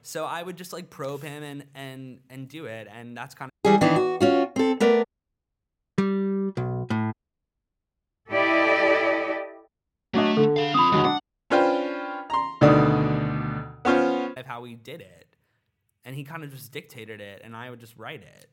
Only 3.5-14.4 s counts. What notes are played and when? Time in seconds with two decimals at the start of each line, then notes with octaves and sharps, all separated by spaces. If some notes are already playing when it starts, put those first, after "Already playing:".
3.65 E3 G3 G#4
3.81 D#3 E3 B3 D4
3.96 F#4
4.20 C#4 F4 F#4
4.56 C4 A4
4.80 A3 B3 A#4 D5
5.98 G3
6.57 B1
6.90 A2
8.32 E4 G4 A4 D5 D#5
10.14 F#3 A3 D4 D#5
10.37 D3 A4
10.56 G#4 F5
10.74 C4 F4 B5 D#6
10.92 D#2 D3 F#3 G#3
11.05 D4 F#5
11.50 C#4 D4 F4 B4 C5 G5
12.30 A#5 C6
12.61 D2 B2 D3 D#3 D5 D#6
13.85 B3 C#4 F4 C5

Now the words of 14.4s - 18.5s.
of how we did it. And he kind of just dictated it, and I would just write it.